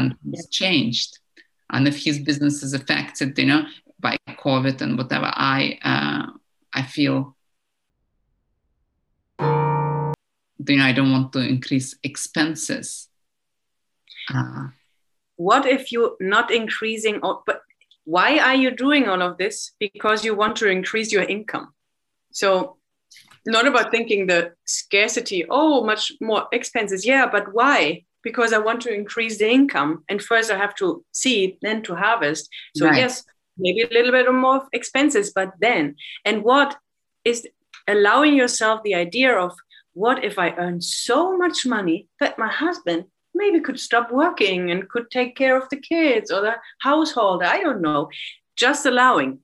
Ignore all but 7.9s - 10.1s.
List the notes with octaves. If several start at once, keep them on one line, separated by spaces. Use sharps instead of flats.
F2 D3 D#4 A#4 D5